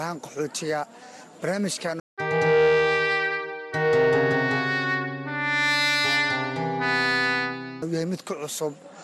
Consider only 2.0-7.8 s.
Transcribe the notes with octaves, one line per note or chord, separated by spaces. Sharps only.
D#3 G4
E3
D#3
D#3 F#4
C3
C#3
C3
C#3
D4
C#3
C3
E3
B3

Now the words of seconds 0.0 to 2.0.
ahaan qaxootiga barnaamijkan